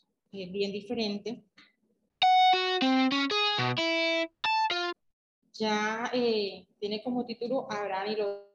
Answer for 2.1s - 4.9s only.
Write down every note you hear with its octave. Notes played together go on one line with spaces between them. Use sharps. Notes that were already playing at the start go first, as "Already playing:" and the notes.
F#5
F#4
C4
C#4
G#4
B2
E4
A5
F4